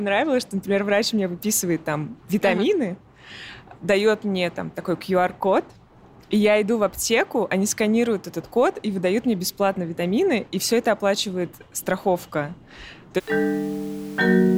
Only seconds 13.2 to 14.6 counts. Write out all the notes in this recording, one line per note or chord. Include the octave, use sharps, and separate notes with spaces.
D#3 G3 D4 A4
D#3 F#3 A#3 F#4 A#4